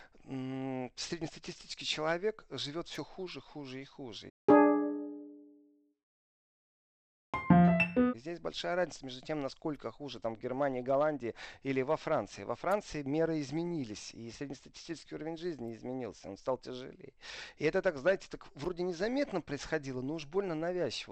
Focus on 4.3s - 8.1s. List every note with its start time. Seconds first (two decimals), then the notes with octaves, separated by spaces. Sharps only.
4.48 D4 G#4
7.34 C6
7.50 F3
7.67 E5
7.80 E7
7.96 B3